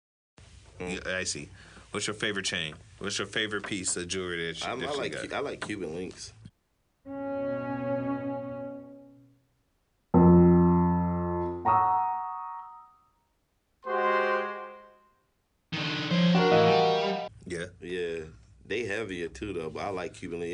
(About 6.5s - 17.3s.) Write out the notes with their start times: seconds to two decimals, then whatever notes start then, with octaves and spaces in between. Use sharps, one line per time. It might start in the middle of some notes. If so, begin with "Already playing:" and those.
7.08 B2 C#4
10.14 F2
11.65 F#5 A#5 C#6 D#6 E6
13.86 G#3 F#4 G4 C5 F#5 C6
15.73 D#3 D4
16.11 F3 E4 C5 C#5
16.35 D4 F#4 A#4
16.51 A2 E3 D#5 F5 F#5
16.67 G3 G5 G#5